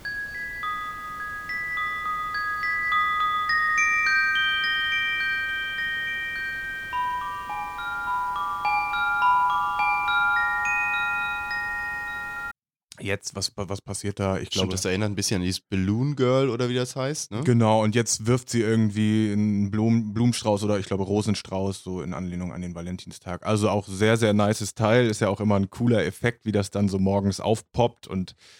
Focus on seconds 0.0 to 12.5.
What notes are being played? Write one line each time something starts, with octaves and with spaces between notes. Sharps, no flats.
G#6
B6
D#6
D#6
G#6
B6
D#6
D#6
G#6
B6
D#6
D#6
A#6
D7
G6
G7
A#6
D7
G6
G7
A#6
D7
G6
G7
B5
D6
G#5
F6
B5
D6
G#5
F6
B5
D6
G#5
F6
A#6
D#7
F6
F6
A#6
D#7
F6
F6